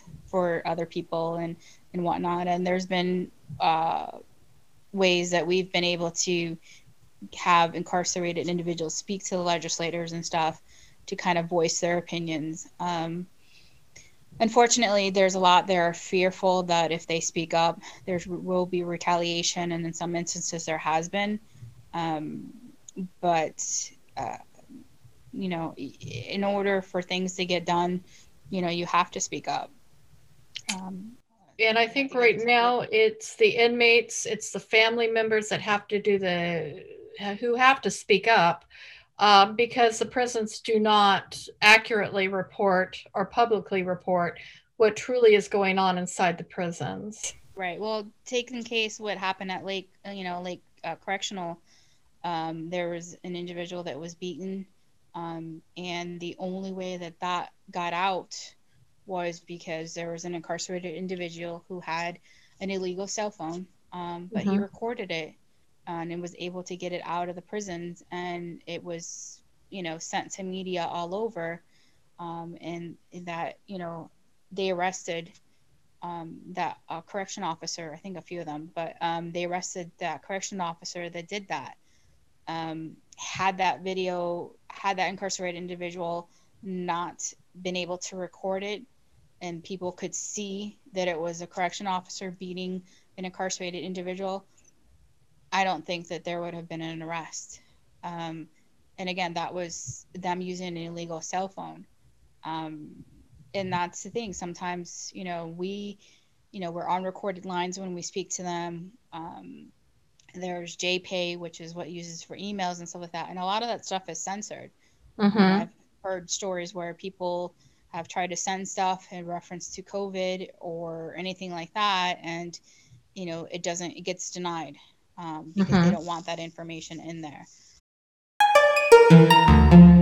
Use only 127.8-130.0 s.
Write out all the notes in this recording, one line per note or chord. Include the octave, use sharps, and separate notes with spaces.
G#5
D5
D#7
A#4
E3
A#5
D2
F3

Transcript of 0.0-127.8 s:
for other people and, and whatnot. And there's been uh, ways that we've been able to have incarcerated individuals speak to the legislators and stuff to kind of voice their opinions. Um, unfortunately, there's a lot that are fearful that if they speak up, there will be retaliation, and in some instances, there has been. Um, but uh, you know, in order for things to get done, you know, you have to speak up. Um, and I think, I think right now it's the inmates, it's the family members that have to do the who have to speak up um, because the prisons do not accurately report or publicly report what truly is going on inside the prisons. Right. Well, take in case what happened at Lake, you know, Lake uh, Correctional, um, there was an individual that was beaten, um, and the only way that that got out was because there was an incarcerated individual who had an illegal cell phone, um, but mm-hmm. he recorded it and was able to get it out of the prisons and it was you know sent to media all over um, and that you know they arrested um, that uh, correction officer i think a few of them but um, they arrested that correction officer that did that. Um, had that video had that incarcerated individual not been able to record it and people could see that it was a correction officer beating an incarcerated individual I don't think that there would have been an arrest. Um, and again, that was them using an illegal cell phone. Um, and that's the thing. Sometimes, you know, we, you know, we're on recorded lines when we speak to them. Um, there's JPay, which is what uses for emails and stuff like that. And a lot of that stuff is censored. Mm-hmm. I've heard stories where people have tried to send stuff in reference to COVID or anything like that. And, you know, it doesn't, it gets denied um, because mm-hmm. they don't want that information in there.